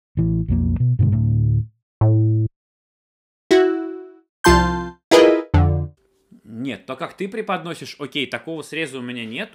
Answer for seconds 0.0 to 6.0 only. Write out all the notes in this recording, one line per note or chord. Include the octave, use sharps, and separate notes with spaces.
A1 E3
B1 F2 A#3
B2
G2 B2 D3 G#3
D2 A2
A2
E4 F#4
C2 F3 F4 A5 C6 G6
E4 F4 G#4 A#4 B4 D#5
F2 D3